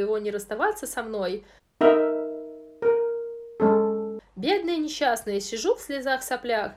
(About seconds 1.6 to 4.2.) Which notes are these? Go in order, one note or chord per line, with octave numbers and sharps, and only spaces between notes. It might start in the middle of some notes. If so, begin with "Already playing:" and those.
D#4 A#4 E5
A#4
G#3 C#4 A4